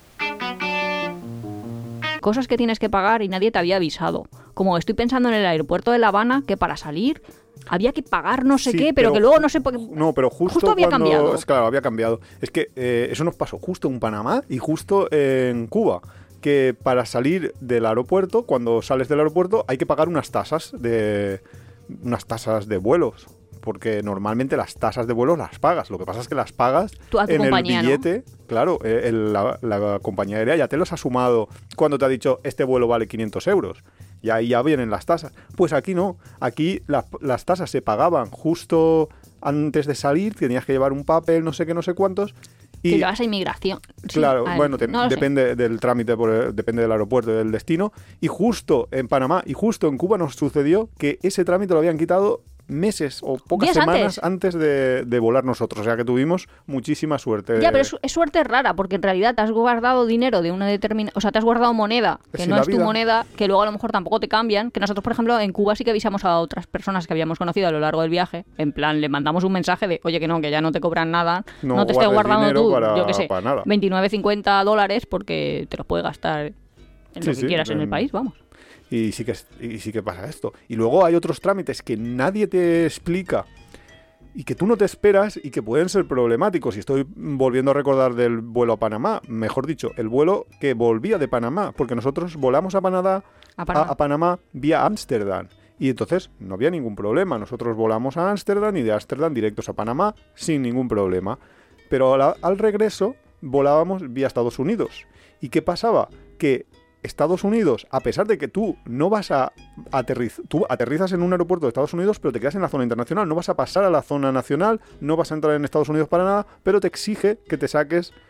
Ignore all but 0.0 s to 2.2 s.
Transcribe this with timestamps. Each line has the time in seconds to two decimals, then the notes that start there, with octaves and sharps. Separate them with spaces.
0.21 G#3 D4
0.41 F#3 B3
0.61 F#3 D4
0.82 F#3
1.02 F3
1.22 A#2
1.43 G#2
1.63 A#2
1.83 A#2
2.04 D#4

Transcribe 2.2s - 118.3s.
cosas que tienes que pagar y nadie te había avisado. Como estoy pensando en el aeropuerto de La Habana, que para salir había que pagar no sé Sí, qué, pero, que luego no sé por qué. No, pero justo, Justo había cuando- cambiado. es claro, había cambiado. Es que eh, eso nos pasó justo en Panamá y justo en Cuba. Que para salir del aeropuerto, cuando sales del aeropuerto, hay que pagar unas tasas de. unas tasas de vuelos. Porque normalmente las tasas de vuelos las pagas. Lo que pasa es que las pagas Tú en el ¿no? billete. Claro, eh, el- la, la compañía aérea ya te los ha sumado cuando te ha dicho este vuelo vale 500 euros. Y ahí ya vienen las tasas. Pues aquí no. Aquí la- las tasas se pagaban justo antes de salir. Tenías que llevar un papel, no sé qué, no sé cuántos. Que Y llevas a inmigración. Sí, Claro, a- bueno, te- no lo sé. depende del trámite, por depende del aeropuerto y del destino. Y justo en Panamá y justo en Cuba nos sucedió que ese trámite lo habían quitado meses o pocas Días semanas antes. antes, de, de volar nosotros. O sea que tuvimos muchísima suerte. Ya, pero es, es suerte rara, porque en realidad te has guardado dinero de una determinada... O sea, te has guardado moneda, que no es tu moneda, que luego a lo mejor tampoco te cambian. Que nosotros, por ejemplo, en Cuba sí que avisamos a otras personas que habíamos conocido a lo largo del viaje. En plan, le mandamos un mensaje de, oye, que no, que ya no te cobran nada. No No, te estés guardando tú, para- yo qué sé, para nada. 29, 50 dólares porque te los puedes gastar en Sí, lo que sí, quieras en el en- país, vamos. Y sí, que, y sí que pasa esto. Y luego hay otros trámites que nadie te explica y que tú no te esperas y que pueden ser problemáticos. Y estoy volviendo a recordar del vuelo a Panamá, mejor dicho, el vuelo que volvía de Panamá, porque nosotros volamos a Panamá, A Panamá. a- a Panamá vía Ámsterdam. Y entonces no había ningún problema. Nosotros volamos a Ámsterdam y de Ámsterdam directos a Panamá sin ningún problema. Pero al regreso volábamos vía Estados Unidos. ¿Y qué pasaba? Que Estados Unidos, a pesar de que tú no vas a aterrizas en un aeropuerto de Estados Unidos, pero te quedas en la zona internacional, no vas a pasar a la zona nacional, no vas a entrar en Estados Unidos para nada, pero te exige que te saques